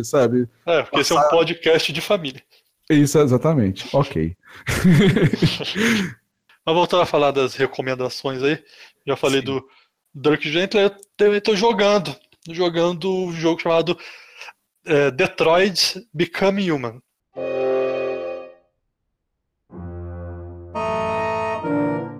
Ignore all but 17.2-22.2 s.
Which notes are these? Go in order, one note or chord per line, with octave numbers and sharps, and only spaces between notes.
F2 C3 G4 C#5 D#5
F2
A1 F#2 E3 A3 D#5 A#5
A#2 D3 E3 F3 D4 A#4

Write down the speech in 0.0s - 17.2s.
sabe? É, porque esse é um podcast de família. Isso, exatamente. Ok. Mas voltando a falar das recomendações aí, já falei Sim. do Dirk Gently, eu também tô jogando. Jogando um jogo chamado é, Detroit Become Human.